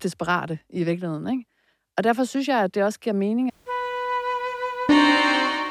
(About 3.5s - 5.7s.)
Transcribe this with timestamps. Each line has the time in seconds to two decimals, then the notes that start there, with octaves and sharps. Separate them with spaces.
3.66 B4
4.89 C4 D4 D#4 F#4 C5 D5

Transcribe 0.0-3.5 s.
desperate i virkeligheden, ikke? Og derfor synes jeg, at det også giver mening,